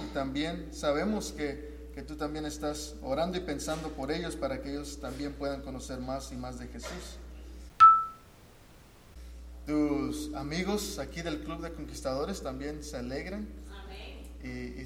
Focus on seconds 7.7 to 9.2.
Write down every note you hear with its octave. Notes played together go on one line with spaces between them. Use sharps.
E6